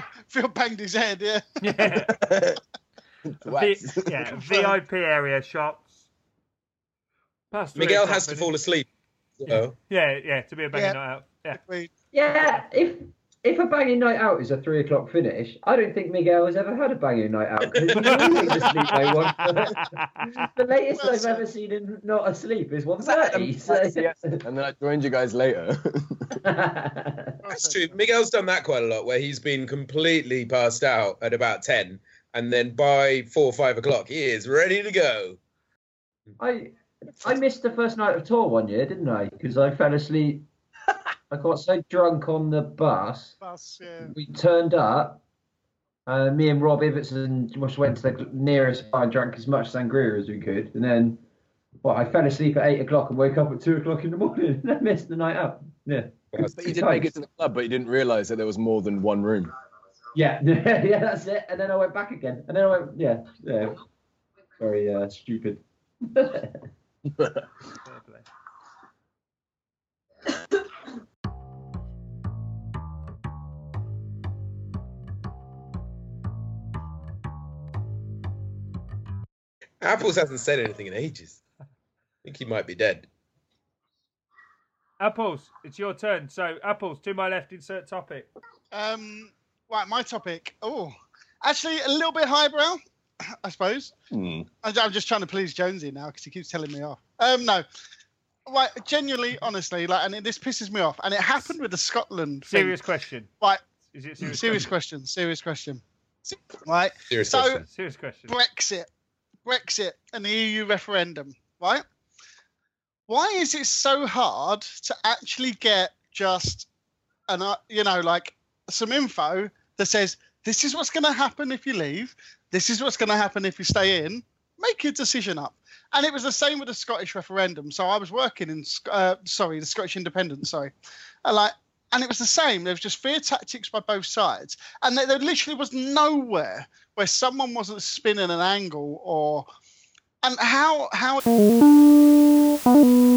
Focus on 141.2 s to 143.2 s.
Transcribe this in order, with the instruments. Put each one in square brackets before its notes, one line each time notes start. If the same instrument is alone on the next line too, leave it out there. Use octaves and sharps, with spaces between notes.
[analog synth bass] A#3
G#3
A#3
D4
B3
D4
B3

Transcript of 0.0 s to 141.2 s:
Phil banged his head, yeah. Yeah. V- yeah. VIP area shots. Past Miguel o'clock has to fall asleep. So oh. Yeah, yeah, to be a banging Yeah. night out. Yeah. Yeah, if if a banging night out is a three o'clock finish, I don't think Miguel has ever had a banging night out. 'cause he's always one. the latest Well I've said. ever seen him not asleep is one Was that um, So. yes, and then I joined you guys later. that's true. Miguel's done that quite a lot, where he's been completely passed out at about ten, and then by four or five o'clock, he is ready to go. I I missed the first night of tour one year, didn't I? Because I fell asleep. I got so drunk on the bus. Bus, yeah. We turned up. Uh, me and Rob Iverson just went to the nearest bar and drank as much sangria as we could, and then, well, I fell asleep at eight o'clock and woke up at two o'clock in the morning. and I missed the night out. Yeah, but you did make it to the club, but you didn't realise that there was more than one room. yeah, yeah. That's it. And then I went back again, and then I went, yeah, yeah. Very uh, stupid. Apples hasn't said anything in ages. I think he might be dead. Apples, it's your turn. So, Apples, to my left, insert topic. Um, right, my topic. Oh, actually, a little bit highbrow, I suppose. Hmm. I'm I'm just trying to please Jonesy now because he keeps telling me off. Um, no, right, genuinely, honestly, like, and it, this pisses me off. And it happened with the Scotland thing. Serious question. Right, Is it serious, serious question? question. Serious question. Right, Serious So- question. Serious question. Brexit, Brexit, and the EU referendum. Right. Why is it so hard to actually get just an, uh, you know, like some info that says this is what's going to happen if you leave, this is what's going to happen if you stay in. Make your decision up. And it was the same with the Scottish referendum. So I was working in, uh, sorry, the Scottish independence. Sorry, and like, and it was the same. There was just fear tactics by both sides, and there, there literally was nowhere where someone wasn't spinning an angle or. And how how